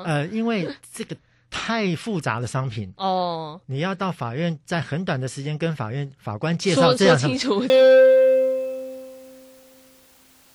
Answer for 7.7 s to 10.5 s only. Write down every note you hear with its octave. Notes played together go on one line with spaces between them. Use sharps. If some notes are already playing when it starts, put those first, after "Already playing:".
Already playing: C4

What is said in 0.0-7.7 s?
呃，因为这个太复杂的商品，哦，你要到法院在很短的时间跟法院法官介绍这样的清楚。